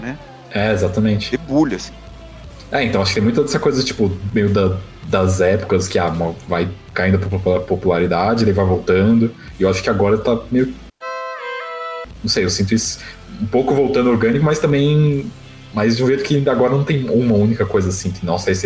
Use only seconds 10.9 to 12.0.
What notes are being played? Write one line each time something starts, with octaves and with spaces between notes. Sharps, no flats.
C5 E5
B4 C5
E5
E5